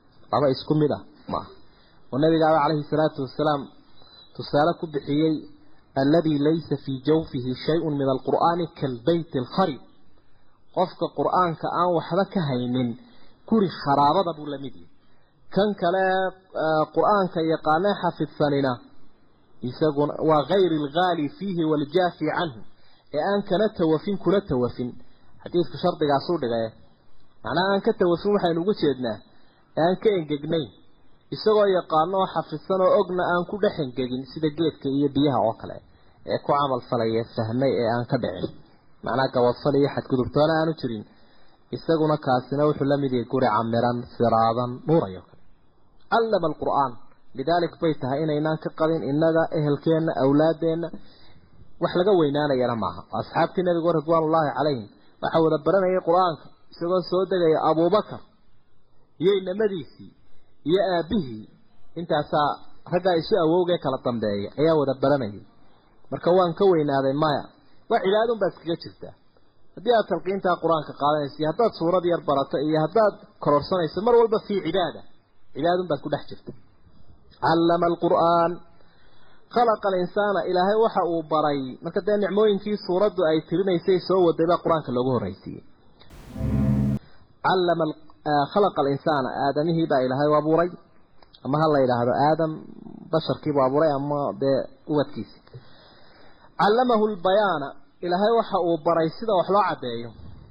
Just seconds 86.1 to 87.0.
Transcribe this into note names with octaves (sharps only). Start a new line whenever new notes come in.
C#2 A2 C3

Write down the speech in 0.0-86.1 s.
Laba isku mid ah maaha oo nabigaaba calayhi salaatu wasalaam tusaale ku bixiyey alladii laysa fii jawfihi shay-un min alqur'aani kaalbeyti alkharib. Qofka qur'aanka aan waxba ka haynin guri kharaabada buu la mid kan kale qur'aanka yaqaanee xafidsanina isaguna waa gayri alghaali fiihi waaljaafi canhu ee aan kana tawafin kuna tawafin. Xadiidku shardigaasuu dhigay. Macnaha aan ka tawafin waxaynu ugu jeednaa ee aan ka engegnayn isagoo yaqaano oo xafidsan oo ogna aan ku dhex engegin sida geedka iyo biyaha oo kale ee ku camal falaya fahmay ee aan ka dhicin. Macnaha gabadfal iyo xadgudubtoona aanu jirin. Isaguna kaasina wuxuu la mid yahay guri camiran siraadan nuurayo kale. Callama alqur'aan. Lidaalik bay tahay inaynaan ka qabin innaga ehelkeenna awlaadeenna. Wax laga weynaanayana maaha. Asxaabtii nabigu ridwaanullaahi calayhim waxaa wada baranayay qur'aanka isagoo soo degaya abuubakar. Iyo inamadiisii iyo aabihii intaasaa raggaa isu awowgee kala dambeeya ayaa wada baranayay. Marka waan ka weynaaday maya waa cibaadun baa iskaga jirtaa haddii aad talqiintaa qur'aanka qaadanayso iyo haddaad suurad yar barato iyo haddaad kororsanayso mar walba fii cibaada cibaadun baad ku dhex jirta. Callama alqur'aan. Khalaqa alinsaana ilaahay waxa uu baray. Marka dee nicmooyinkii suuraddu ay tirinaysay soo waday baa qur'aanka loogu horraysiiyey